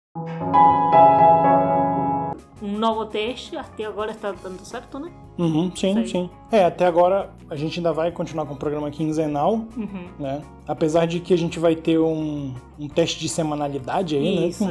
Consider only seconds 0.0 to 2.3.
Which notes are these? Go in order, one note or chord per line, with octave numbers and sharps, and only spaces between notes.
E3
F#2
G#5 B5
F#2
C#3 E5 G#5
E3 E5 G#5
F#2 C#5 E5
F#2
C#3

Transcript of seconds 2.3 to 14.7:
um novo teste. Até agora está dando certo, né? Uhum, sim, Sei. sim. É, até agora a gente ainda vai continuar com o programa quinzenal, Uhum. né? Apesar de que a gente vai ter um, um teste de semanalidade aí, Isso, né?